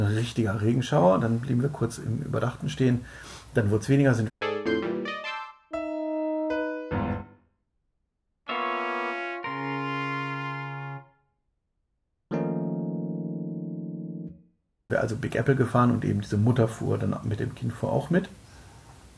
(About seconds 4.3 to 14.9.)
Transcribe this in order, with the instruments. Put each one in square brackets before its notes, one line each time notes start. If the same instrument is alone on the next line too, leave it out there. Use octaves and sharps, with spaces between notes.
[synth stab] G#2 G#4 A4 D5
F2 A2 D3 C6 G6
A#2 E3 G3
D5 D#5
A5 C6 D6 E6 G6
[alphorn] D#4 [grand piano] E5
[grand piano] B4
G1 E2 G#2
[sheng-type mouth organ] A#3 B3 [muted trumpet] C#4 [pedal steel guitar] F4 C#5 E5
[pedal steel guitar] C#3 A#4 [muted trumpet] F4 [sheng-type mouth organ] C6
[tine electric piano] D#3 F3 A3 A#3 C#4 D#4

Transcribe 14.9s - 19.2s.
wir also Big Apple gefahren und eben diese Mutter fuhr dann mit dem Kind fuhr auch mit.